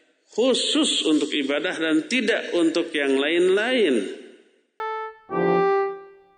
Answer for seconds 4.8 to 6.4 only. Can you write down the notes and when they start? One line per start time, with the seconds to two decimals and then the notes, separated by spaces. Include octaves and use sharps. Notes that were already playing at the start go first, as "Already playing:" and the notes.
Already playing: A4
5.29 E2 D3 F3 G4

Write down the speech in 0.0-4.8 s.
khusus untuk ibadah dan tidak untuk yang lain-lain.